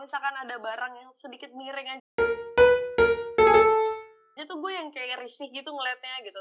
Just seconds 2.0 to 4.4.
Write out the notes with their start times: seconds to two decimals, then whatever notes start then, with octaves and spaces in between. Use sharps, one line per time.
2.18 A#4
2.58 B4
2.98 A#4
3.38 A4
3.47 G#4
3.54 A4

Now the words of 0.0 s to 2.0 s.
misalkan ada barang yang sedikit miring